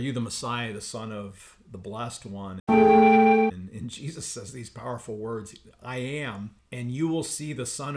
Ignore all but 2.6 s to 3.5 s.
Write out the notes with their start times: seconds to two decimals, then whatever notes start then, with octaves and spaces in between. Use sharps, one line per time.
2.69 A3 G#4 G5